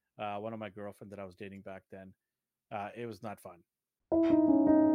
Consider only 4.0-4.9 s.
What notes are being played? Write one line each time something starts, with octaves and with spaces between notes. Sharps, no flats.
E4
D#4
C#4
D#4